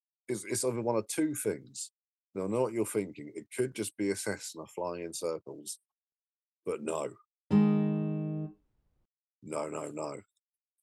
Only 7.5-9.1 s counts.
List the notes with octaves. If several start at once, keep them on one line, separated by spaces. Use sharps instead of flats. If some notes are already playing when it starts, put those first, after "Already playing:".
D#3 G#3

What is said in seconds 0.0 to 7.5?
is it's either one of two things. Now I know what you're thinking. It could just be a Cessna flying in circles. But no.